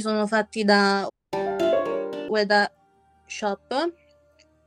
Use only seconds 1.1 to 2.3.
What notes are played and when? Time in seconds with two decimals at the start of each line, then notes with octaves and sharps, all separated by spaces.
1.33 G3 A5
1.46 F5
1.59 D4 F4 E5
1.73 C#5
1.85 G3 A#4
2.13 D4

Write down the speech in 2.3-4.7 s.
Weta Shop